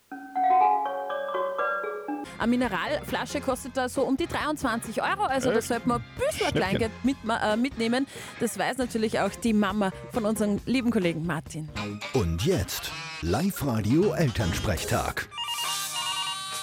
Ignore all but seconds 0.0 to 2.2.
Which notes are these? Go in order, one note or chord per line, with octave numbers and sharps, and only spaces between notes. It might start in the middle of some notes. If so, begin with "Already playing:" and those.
C#4
C#4 F#5
F5
F#4 F#5
F#4 G#4 G#5
C#5 C#6
C#5 D5 D6
D6
F#4 C#5 C#6
B4 D5 D6
G#4
D4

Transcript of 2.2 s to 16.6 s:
Eine Mineralflasche kostet da so um die 23 Euro, also da Echt? sollte man ein bisschen. Kleingeld mit, äh, mitnehmen. Das weiß natürlich auch die Mama von unserem lieben Kollegen Martin. Und jetzt Live-Radio-Elternsprechtag.